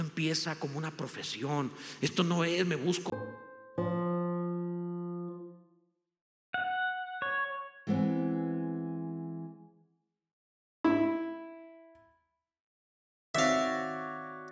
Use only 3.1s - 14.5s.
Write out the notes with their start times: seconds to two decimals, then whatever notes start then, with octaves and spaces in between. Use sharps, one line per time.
3.12 C5
3.78 F3
6.54 F#5
7.22 C#5
7.87 E3 G#3 B3 C4
10.84 E4
13.35 D#3 C4 F#4 C#5 D5 E5 F5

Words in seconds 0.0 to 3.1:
empieza como una profesión, esto no es me busco